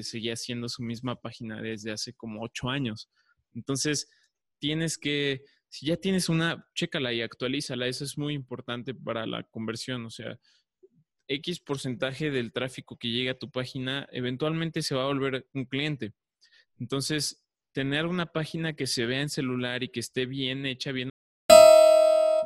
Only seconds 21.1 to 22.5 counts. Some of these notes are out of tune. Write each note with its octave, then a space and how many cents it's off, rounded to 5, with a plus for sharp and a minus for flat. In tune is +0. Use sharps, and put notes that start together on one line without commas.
D#4 +20 E5 +20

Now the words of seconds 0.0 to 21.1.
seguía haciendo su misma página desde hace como ocho años. Entonces, tienes que, si ya tienes una, chécala y actualízala, eso es muy importante para la conversión, o sea, X porcentaje del tráfico que llega a tu página eventualmente se va a volver un cliente. Entonces, tener una página que se vea en celular y que esté bien hecha, bien